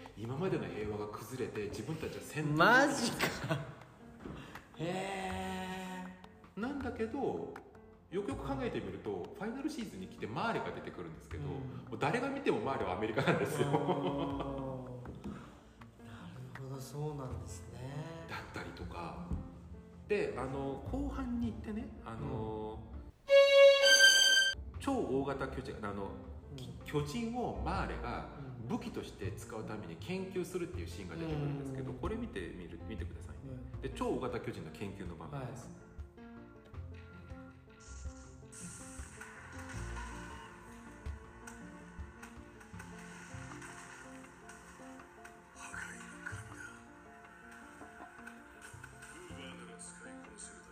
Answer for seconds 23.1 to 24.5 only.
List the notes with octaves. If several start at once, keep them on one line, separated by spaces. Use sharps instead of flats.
C#5
G6